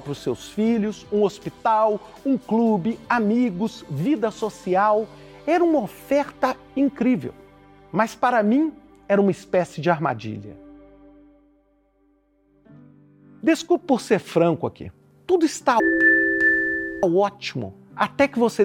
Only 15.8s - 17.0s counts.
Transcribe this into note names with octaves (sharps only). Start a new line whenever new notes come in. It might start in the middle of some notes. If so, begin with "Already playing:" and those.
Already playing: E4 G4 C5 A6
A6
A6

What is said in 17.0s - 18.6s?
ótimo até que você